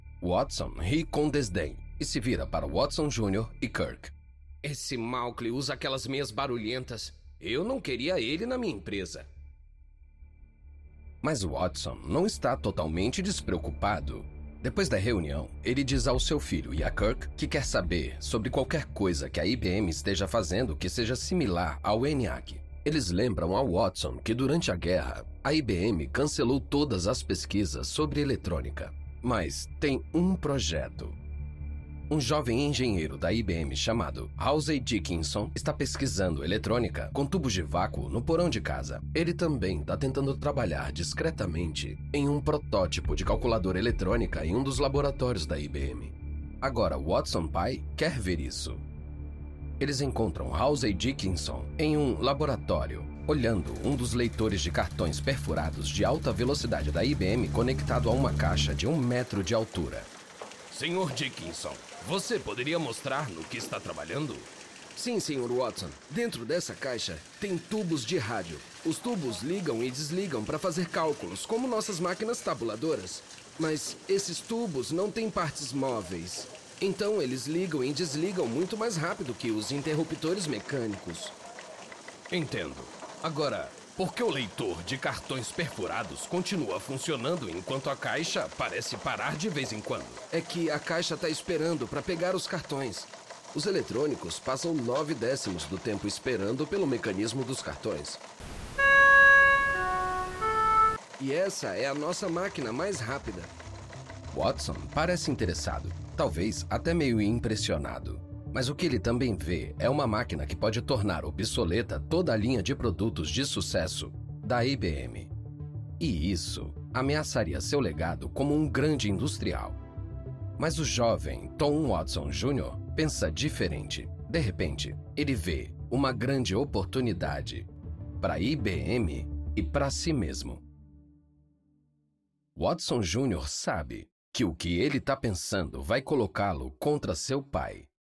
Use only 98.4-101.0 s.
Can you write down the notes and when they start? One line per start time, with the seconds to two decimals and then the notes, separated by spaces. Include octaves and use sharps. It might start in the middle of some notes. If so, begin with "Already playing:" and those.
98.78 C#5
99.74 F#4
100.41 A4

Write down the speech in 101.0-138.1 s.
E essa é a nossa máquina mais rápida. Watson parece interessado, talvez até meio impressionado. Mas o que ele também vê é uma máquina que pode tornar obsoleta toda a linha de produtos de sucesso da IBM. E isso ameaçaria seu legado como um grande industrial. Mas o jovem Tom Watson Jr. pensa diferente. De repente, ele vê uma grande oportunidade para a IBM e para si mesmo. Watson Jr. sabe que o que ele está pensando vai colocá-lo contra seu pai.